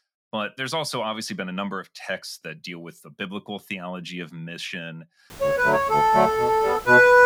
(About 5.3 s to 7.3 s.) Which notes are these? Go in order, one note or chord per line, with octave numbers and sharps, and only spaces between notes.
D2 C#5
B4
D3 F#3 A3
C#5
D2 A4
D3 F#3 A3
B2
G3 B3
B2 B4